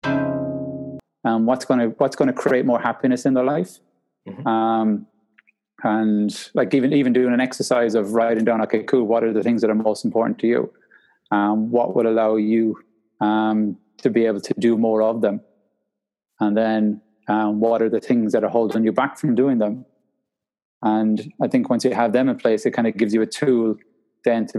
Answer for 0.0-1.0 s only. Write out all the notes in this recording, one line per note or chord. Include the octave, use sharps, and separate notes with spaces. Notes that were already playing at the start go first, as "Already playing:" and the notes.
F2 C#3 D#4 C5 E5 B5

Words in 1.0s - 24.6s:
um, what's going to what's going to create more happiness in their life. Mm-hmm. Um, and like even even doing an exercise of writing down okay cool what are the things that are most important to you? Um, what would allow you um, to be able to do more of them? And then um, what are the things that are holding you back from doing them? And i think once you have them in place it kind of gives you a tool then to